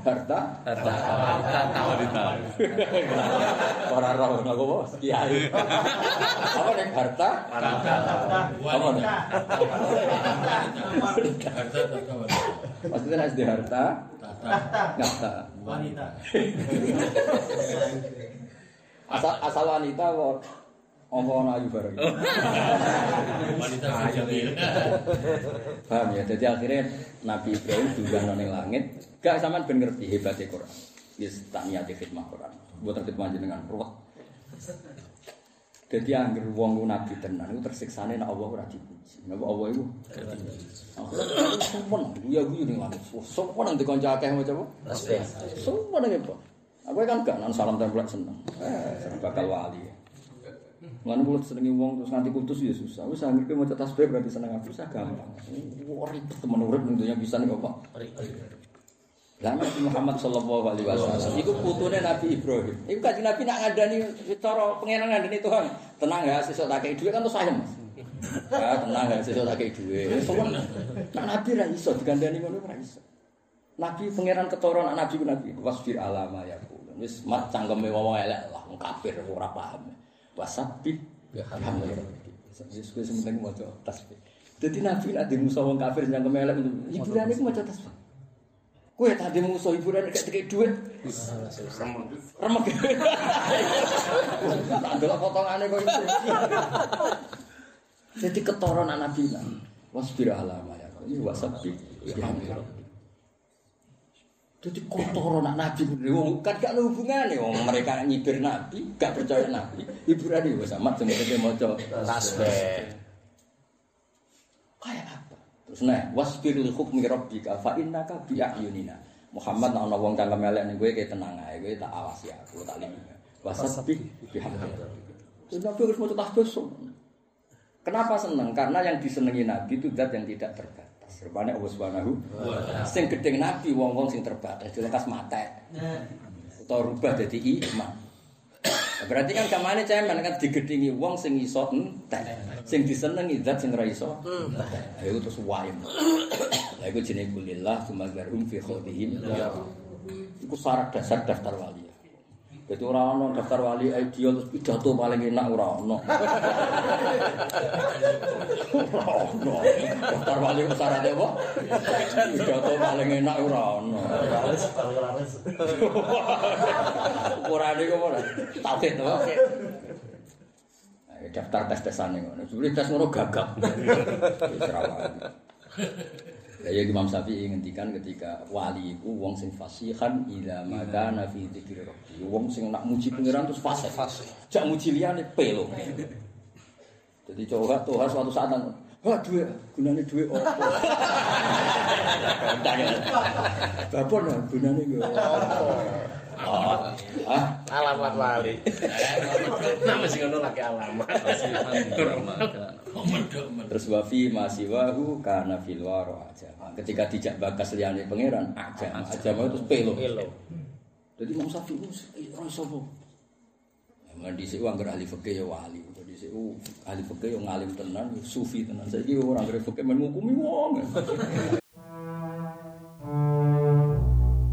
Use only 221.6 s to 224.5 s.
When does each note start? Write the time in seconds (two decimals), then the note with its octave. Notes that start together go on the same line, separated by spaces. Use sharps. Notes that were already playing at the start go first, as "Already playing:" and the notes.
221.76 E3
223.01 D3
223.96 B1